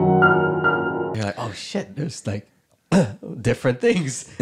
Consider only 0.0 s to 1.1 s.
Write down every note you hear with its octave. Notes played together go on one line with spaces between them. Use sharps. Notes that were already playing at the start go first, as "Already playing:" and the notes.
Already playing: F#2 D#3 F#3 F#5
F6
F6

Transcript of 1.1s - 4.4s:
you're like oh shit there's like different things